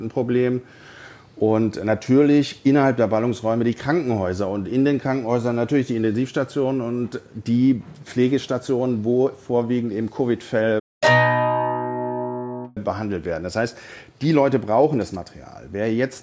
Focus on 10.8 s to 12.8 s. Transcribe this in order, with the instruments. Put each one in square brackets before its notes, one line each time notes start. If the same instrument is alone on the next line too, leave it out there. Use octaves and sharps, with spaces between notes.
[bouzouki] B2 C#4 D#4 D#5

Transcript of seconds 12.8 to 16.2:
behandelt werden. Das heißt, die Leute brauchen das Material. Wer jetzt